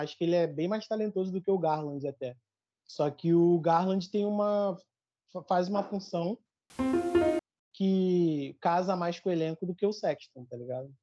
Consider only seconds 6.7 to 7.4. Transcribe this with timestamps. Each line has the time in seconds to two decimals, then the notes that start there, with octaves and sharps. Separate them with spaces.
6.79 C4
6.93 F4
7.15 F4
7.21 D#4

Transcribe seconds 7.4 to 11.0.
que casa mais com o elenco do que o Sexton, tá ligado?